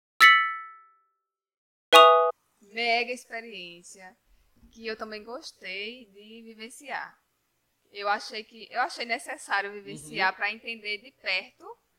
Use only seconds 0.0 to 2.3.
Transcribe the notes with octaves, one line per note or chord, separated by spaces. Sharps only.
E6 A6 B6 C#7 F#7
B4 E5 G#5 C#6 D#6 F7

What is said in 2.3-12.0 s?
mega experiência que eu também gostei de vivenciar. Eu achei que eu achei necessário Uhum. vivenciar para entender de perto